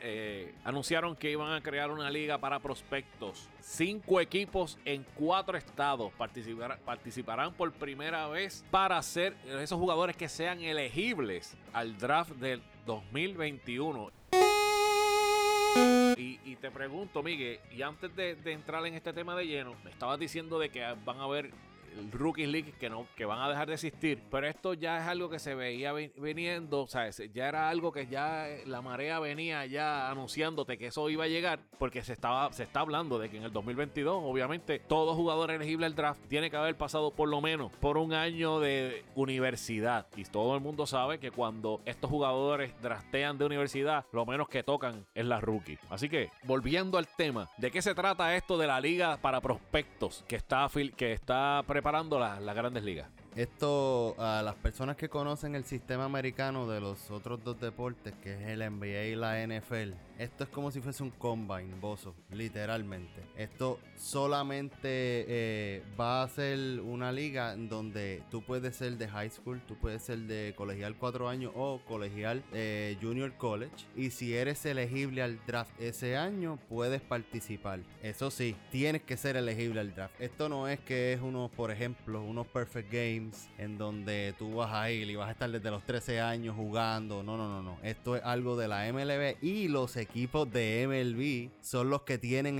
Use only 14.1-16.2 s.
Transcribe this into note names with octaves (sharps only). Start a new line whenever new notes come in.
F#4
G#4
B3